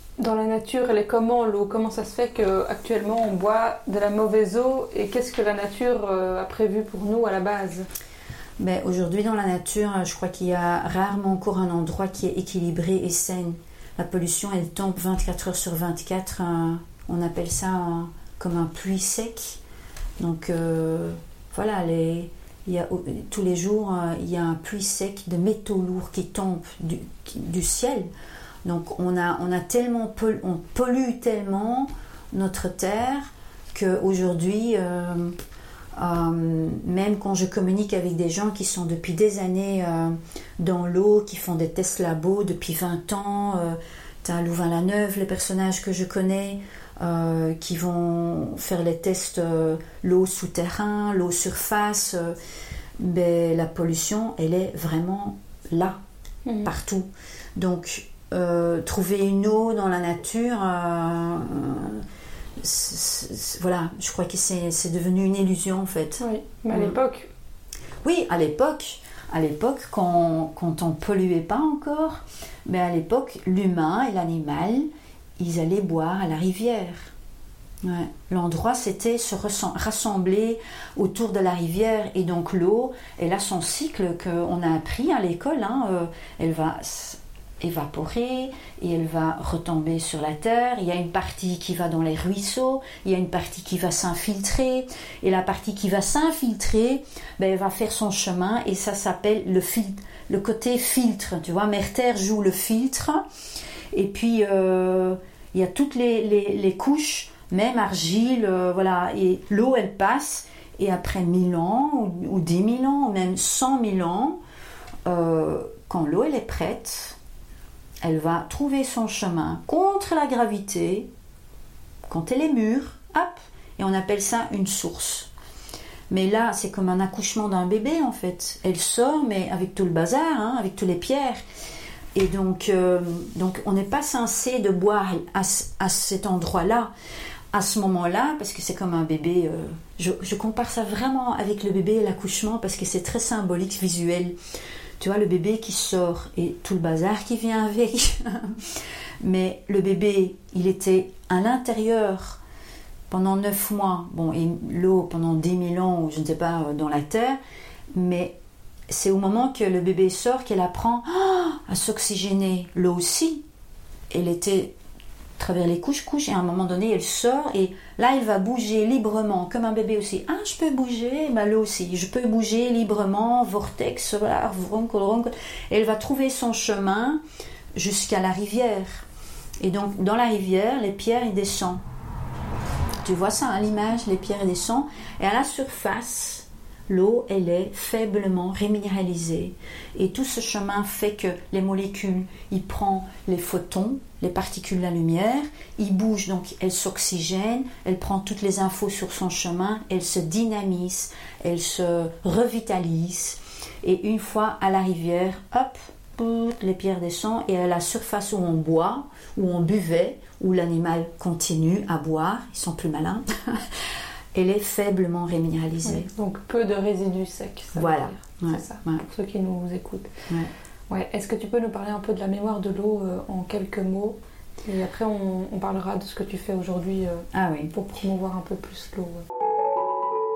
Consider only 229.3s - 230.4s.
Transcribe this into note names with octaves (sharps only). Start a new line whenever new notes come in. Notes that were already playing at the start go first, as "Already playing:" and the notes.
Already playing: F#4 B4 A5
A4 G#5
C#5 A5
F#4 B5
F#4
B5
A4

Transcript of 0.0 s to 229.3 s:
dans la nature, elle est comment l'eau Comment ça se fait qu'actuellement on boit de la mauvaise eau? Et qu'est-ce que la nature euh, a prévu pour nous à la base? Mais aujourd'hui, dans la nature, je crois qu'il y a rarement encore un endroit qui est équilibré et sain. La pollution, elle tombe 24 heures sur 24. on appelle ça comme un pluie sec. Donc euh, voilà, tous les jours, euh, il y a un pluie sec de métaux lourds qui tombent du, du ciel. Donc on a, on a tellement on pollue tellement notre terre qu'aujourd'hui, euh, Euh, même quand je communique avec des gens qui sont depuis des années euh, dans l'eau, qui font des tests labo depuis 20 ans, euh, tu as Louvain la Neuve, les personnages que je connais, qui vont faire les tests l'eau souterrain, l'eau surface, ben, la pollution, elle est vraiment là, mhm. partout. Donc, trouver une eau dans la nature, voilà, je crois que c'est devenu une illusion en fait. Oui, mais à l'époque. Oui, à l'époque, à l'époque, quand, quand on polluait pas encore, mais à l'époque, l'humain et l'animal, ils allaient boire à la rivière. L'endroit, c'était se rassembler autour de la rivière et donc l'eau, elle a son cycle qu'on a appris à l'école. Hein, euh, elle va évaporer et elle va retomber sur la terre. Il y a une partie qui va dans les ruisseaux, il y a une partie qui va s'infiltrer et la partie qui va s'infiltrer, ben, va faire son chemin et ça s'appelle le le côté filtre. Tu vois, Mère Terre joue le filtre et puis euh, il y a toutes les, couches, même argile, euh, voilà, et l'eau elle passe et après mille ans ou, dix mille ans ou même cent mille ans, euh, quand l'eau elle est prête, elle va trouver son chemin contre la gravité quand elle est mûre, hop, et on appelle ça une source. Mais là, c'est comme un accouchement d'un bébé en fait. Elle sort, mais avec tout le bazar, hein, avec toutes les pierres. Et donc, euh, donc on n'est pas censé de boire à, cet endroit-là, à ce moment-là, parce que c'est comme un bébé. Euh, je, compare ça vraiment avec le bébé et l'accouchement parce que c'est très symbolique, visuel tu vois, le bébé qui sort et tout le bazar qui vient avec. Mais le bébé, il était à l'intérieur pendant neuf mois, bon, et l'eau pendant dix mille ans, ou je ne sais pas, euh, dans la terre. Mais c'est au moment que le bébé sort qu'elle apprend à s'oxygéner. L'eau aussi, elle était travers les couches, couches, et à un moment donné, elle sort, et là, elle va bouger librement, comme un bébé aussi. Ah, je peux bouger, bah, aussi, je peux bouger librement, vortex, voilà, et elle va trouver son chemin jusqu'à la rivière. Et donc, dans la rivière, les pierres, ils descendent. Tu vois ça à l'image, les pierres, descendent, et à la surface, L'eau, elle est faiblement réminéralisée. Et tout ce chemin fait que les molécules, il prend les photons, les particules de la lumière, il bouge, donc elle s'oxygène, elle prend toutes les infos sur son chemin, elle se dynamise, elle se revitalise. Et une fois à la rivière, hop, les pierres descendent et à la surface où on boit, où on buvait, où l'animal continue à boire, ils sont plus malins. elle est faiblement réminéralisée. donc peu de résidus secs. voilà, c'est ça, pour ceux qui nous écoutent. Ouais. Est-ce que tu peux nous parler un peu de la mémoire de l'eau euh, en quelques mots Et après, on, parlera de ce que tu fais aujourd'hui euh, ah, oui. pour promouvoir un peu plus l'eau.